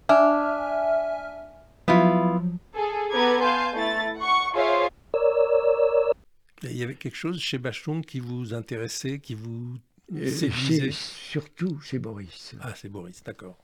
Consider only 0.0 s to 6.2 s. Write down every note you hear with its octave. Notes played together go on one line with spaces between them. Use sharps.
D4 E5 G#5 F6
F3 F#3 B3 E4 F4
G#4 A4
B3 A4 B4 A#5 D6 G#6
F5 G#5 A5 C6 G6
A3 E4 A6
F#5 C#6
F4 G#4 C5 C#5 E5 F5
A#4 C#5 D5 E6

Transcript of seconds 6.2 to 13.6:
Il y avait quelque chose chez Bachung qui vous intéressait, qui vous euh, séduisait? Surtout chez Boris. Ah, c'est Boris, d'accord.